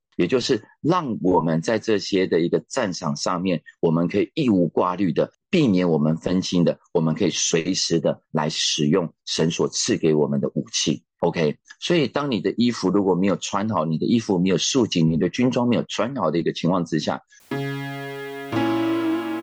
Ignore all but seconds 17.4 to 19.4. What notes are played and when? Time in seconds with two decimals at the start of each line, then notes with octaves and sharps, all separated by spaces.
17.51 C#3
18.52 A#2 C#4 E4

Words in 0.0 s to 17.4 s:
也就是让我们在这些的一个战场上面，我们可以义无挂虑的避免我们分心的，我们可以随时的来使用神所赐给我们的武器。OK，所以当你的衣服如果没有穿好，你的衣服没有束紧，你的军装没有穿好的一个情况之下，